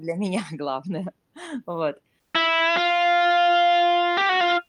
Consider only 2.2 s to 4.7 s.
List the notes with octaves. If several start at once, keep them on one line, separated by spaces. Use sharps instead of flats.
E4
F4
G4
F#4
F4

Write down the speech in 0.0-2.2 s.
для меня главное. вот.